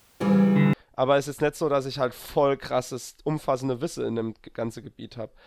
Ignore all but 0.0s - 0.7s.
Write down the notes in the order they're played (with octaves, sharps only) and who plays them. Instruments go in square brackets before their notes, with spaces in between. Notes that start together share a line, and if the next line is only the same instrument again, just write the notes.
[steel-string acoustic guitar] D2 C#3 E3 G3
[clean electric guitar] D3